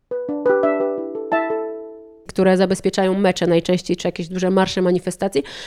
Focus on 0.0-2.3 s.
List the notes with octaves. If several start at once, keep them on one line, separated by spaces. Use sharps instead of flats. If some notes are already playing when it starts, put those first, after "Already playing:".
B4
D4
G4 B4
D4 E5
G4 B4
E4
A4
E4 E5 A5
A4